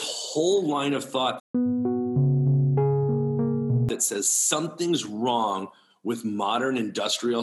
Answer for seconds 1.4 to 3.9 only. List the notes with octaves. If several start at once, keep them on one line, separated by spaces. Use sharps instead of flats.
B3
F#4
C#3
C#3
G#4
A#3
A#3
B2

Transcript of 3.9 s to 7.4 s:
that says something's wrong with modern industrial